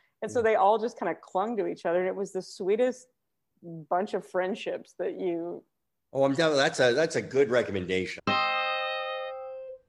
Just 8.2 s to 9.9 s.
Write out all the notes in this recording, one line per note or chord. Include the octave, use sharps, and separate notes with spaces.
C5 D#5 G5 D#6 E6